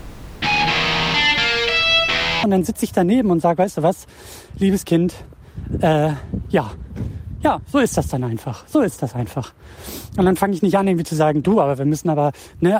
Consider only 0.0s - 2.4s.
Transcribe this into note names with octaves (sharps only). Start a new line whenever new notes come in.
D#2 G#5
E2 D#3
D4
A#3
E5
E2